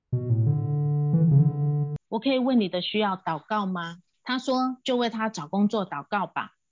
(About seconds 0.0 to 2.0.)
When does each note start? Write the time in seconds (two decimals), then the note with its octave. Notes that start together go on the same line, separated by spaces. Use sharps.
0.13 B2
0.30 A2
0.47 D3
1.13 E3
1.31 C#3
1.39 D3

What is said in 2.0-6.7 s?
我可以为你的需要祷告吗？他说：就为他找工作祷告吧。